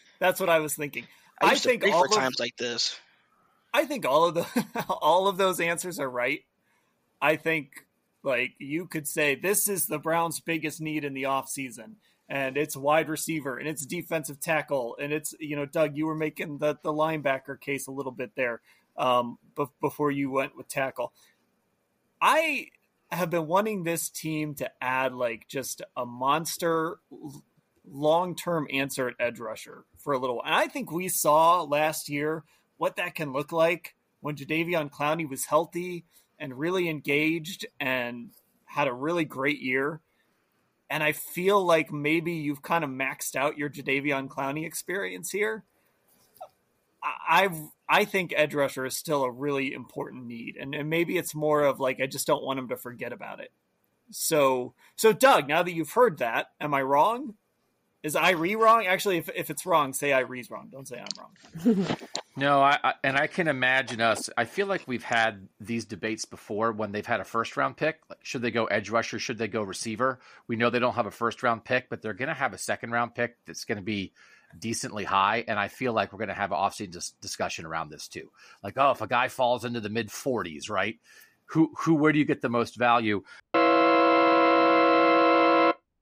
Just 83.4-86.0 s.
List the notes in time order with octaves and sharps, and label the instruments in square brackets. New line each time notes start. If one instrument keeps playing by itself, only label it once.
[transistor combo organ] E4 B4 C#5 F5 C6 E6